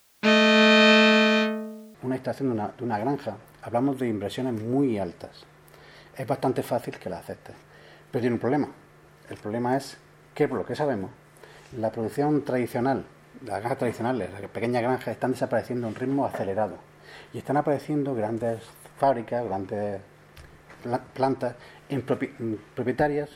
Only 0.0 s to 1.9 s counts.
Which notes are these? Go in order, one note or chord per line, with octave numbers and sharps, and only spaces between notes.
A3 D#5